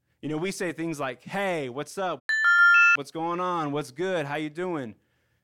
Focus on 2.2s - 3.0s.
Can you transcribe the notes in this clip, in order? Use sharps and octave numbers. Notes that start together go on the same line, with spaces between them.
A6
F6
F6
E7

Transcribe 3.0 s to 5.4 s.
What's going on? What's good? How you doing?"